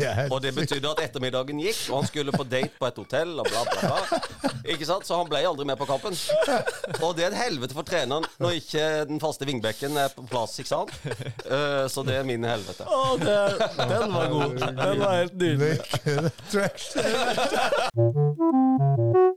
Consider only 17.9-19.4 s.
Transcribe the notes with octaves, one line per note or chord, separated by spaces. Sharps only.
A#2
D3
E4
C4
C#3
A#2
F#4